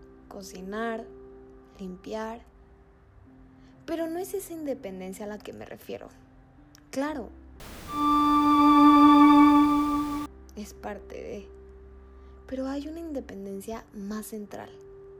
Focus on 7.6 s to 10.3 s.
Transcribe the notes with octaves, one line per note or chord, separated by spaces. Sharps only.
D4 D6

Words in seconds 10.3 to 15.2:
es parte de... Pero hay una independencia más central,